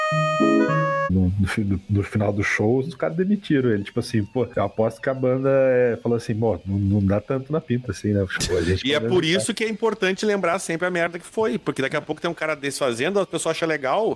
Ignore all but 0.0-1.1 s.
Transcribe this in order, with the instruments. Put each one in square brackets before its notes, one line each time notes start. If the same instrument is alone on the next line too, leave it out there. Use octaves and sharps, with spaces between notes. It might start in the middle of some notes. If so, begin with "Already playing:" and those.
Already playing: [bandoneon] D#5
[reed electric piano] D#3
A3 C#4 E4 G#4
[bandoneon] B4
[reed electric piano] D#3 [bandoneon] C#5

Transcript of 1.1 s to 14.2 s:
no, no- no final do show, os caras demitiram ele. Tipo assim, pô, eu aposto que a banda é, falou assim, pô, não, não dá tanto na pinta assim, né? Tipo, a gente E é por isso que é importante lembrar sempre a merda que foi. Porque daqui a pouco tem um cara desse fazendo, a pessoa acha legal.